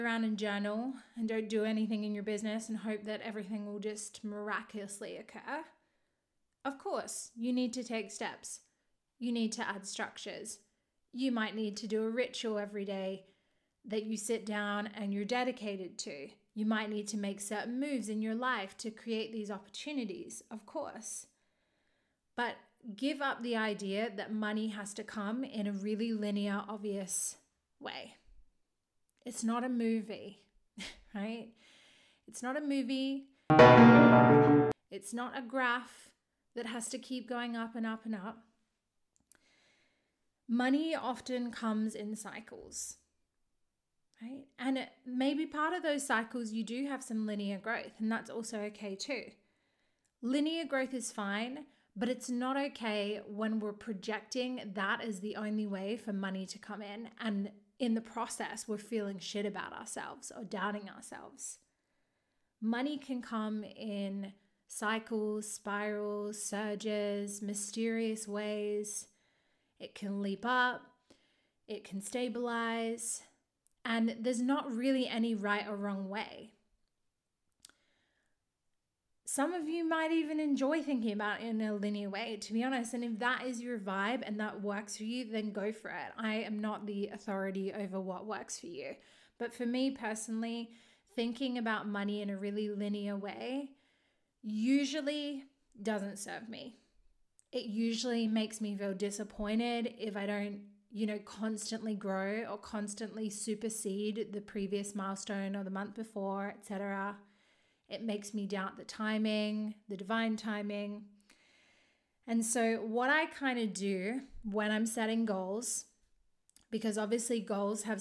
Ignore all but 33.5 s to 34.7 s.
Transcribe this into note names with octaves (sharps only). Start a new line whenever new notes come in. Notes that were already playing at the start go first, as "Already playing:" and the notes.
Already playing: D#3
B2 B4 D#5
A#3
D4
B2
D3
D3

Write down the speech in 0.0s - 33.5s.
around and journal and don't do anything in your business and hope that everything will just miraculously occur. Of course, you need to take steps. You need to add structures. You might need to do a ritual every day that you sit down and you're dedicated to. You might need to make certain moves in your life to create these opportunities, of course. But give up the idea that money has to come in a really linear, obvious way. It's not a movie, right? It's not a movie.